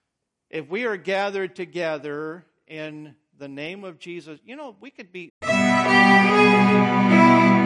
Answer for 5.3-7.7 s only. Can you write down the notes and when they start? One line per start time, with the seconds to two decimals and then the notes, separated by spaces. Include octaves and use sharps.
5.46 B2 G3 B3 E5
5.87 G4
6.27 G#4
7.08 E4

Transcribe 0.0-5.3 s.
If we are gathered together in the name of Jesus, you know, we could be,